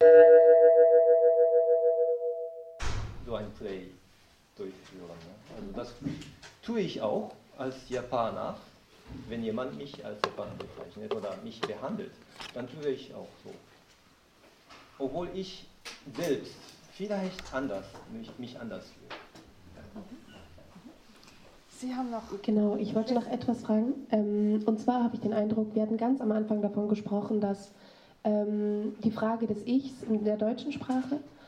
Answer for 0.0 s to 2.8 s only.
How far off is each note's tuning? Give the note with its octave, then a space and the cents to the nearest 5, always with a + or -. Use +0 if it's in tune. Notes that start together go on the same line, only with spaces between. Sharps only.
B4 -35 E5 +0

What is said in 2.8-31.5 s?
so ein Play durchführen. Ne? Also das tue ich auch als Japaner. Wenn jemand mich als Japaner bezeichnet oder mich behandelt, dann tue ich auch so. Obwohl ich selbst vielleicht anders, mich, mich anders fühle. Sie haben noch. Genau, ich wollte noch etwas fragen. Ähm, und zwar habe ich den Eindruck, wir hatten ganz am Anfang davon gesprochen, dass ähm, die Frage des Ichs in der deutschen Sprache